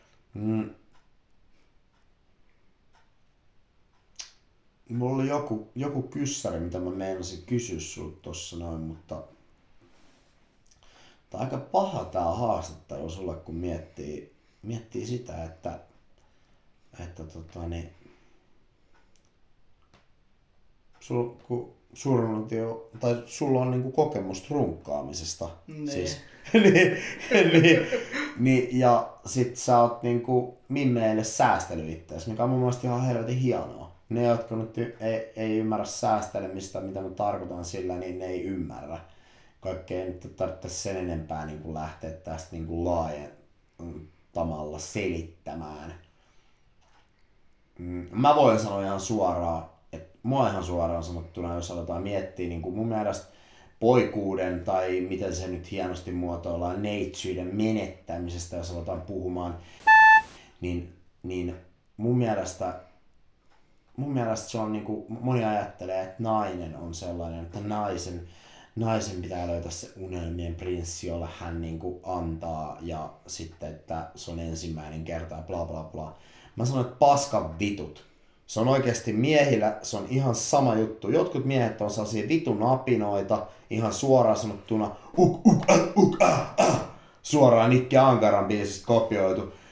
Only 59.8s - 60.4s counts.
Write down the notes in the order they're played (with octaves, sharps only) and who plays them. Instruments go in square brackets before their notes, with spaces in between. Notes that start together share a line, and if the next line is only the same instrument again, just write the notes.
[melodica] A5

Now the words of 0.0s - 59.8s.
Mm. Mulla oli joku, joku kyssäri, mitä mä meinasin kysyä sulta tossa noin, mutta Tää on aika paha tää haastattelu sulle, kun miettii, miettii sitä, että, että tota, niin, sul, kun jo, tai sulla on niinku kokemusta runkkaamisesta. Nee. Siis, niin, niin, niin, ja sit sä oot niinku mimmeille säästely itseäsi, mikä on mun mielestä ihan helvetin hienoa ne, jotka nyt ei, ei ymmärrä säästelemistä, mitä mä tarkoitan sillä, niin ne ei ymmärrä. Kaikkea nyt tarvitse sen enempää niin kuin lähteä tästä niin kuin laajentamalla selittämään. Mm, mä voin sanoa ihan suoraan, että mua ihan suoraan sanottuna, jos aletaan miettiä niin kuin mun mielestä poikuuden tai miten se nyt hienosti muotoillaan, neitsyiden menettämisestä, jos aletaan puhumaan,